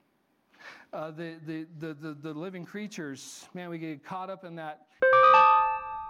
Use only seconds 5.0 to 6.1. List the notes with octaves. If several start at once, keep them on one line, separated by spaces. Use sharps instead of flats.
C5
D6
D#6
A5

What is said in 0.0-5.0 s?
Uh, the, the, the, the, the living creatures, man, we get caught up in that.